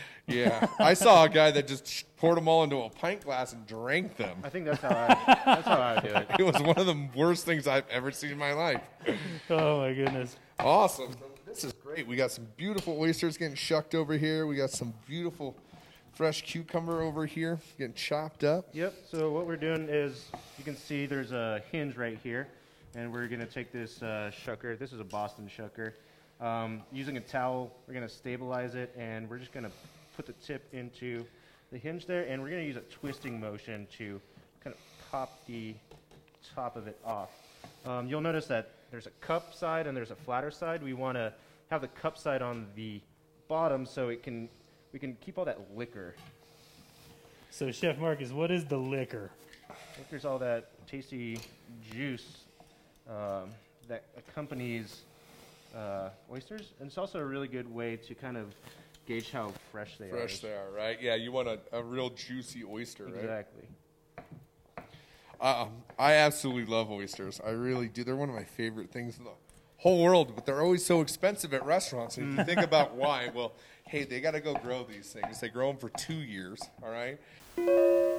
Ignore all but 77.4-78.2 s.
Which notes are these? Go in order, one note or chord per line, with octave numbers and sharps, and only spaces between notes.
F4
C#5
D#5